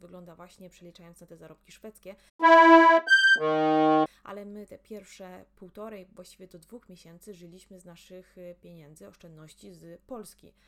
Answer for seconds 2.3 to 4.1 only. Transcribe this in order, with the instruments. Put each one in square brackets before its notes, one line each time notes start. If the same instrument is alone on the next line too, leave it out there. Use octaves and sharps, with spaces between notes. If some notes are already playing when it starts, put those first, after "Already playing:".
[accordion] E4
G6
D#3